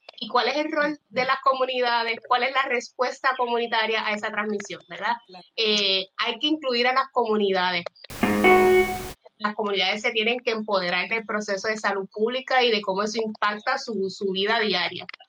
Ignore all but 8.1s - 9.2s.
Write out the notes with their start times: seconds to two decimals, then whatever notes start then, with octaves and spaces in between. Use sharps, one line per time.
8.23 G#2
8.44 F#4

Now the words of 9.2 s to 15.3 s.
las comunidades se tienen que empoderar del proceso de salud pública y de cómo eso impacta su, su vida diaria.